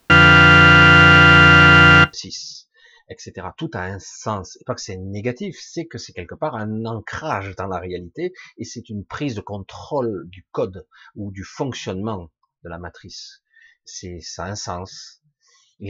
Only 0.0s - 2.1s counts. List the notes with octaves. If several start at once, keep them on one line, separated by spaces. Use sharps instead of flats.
F2 D3 B4 F5 G5 F6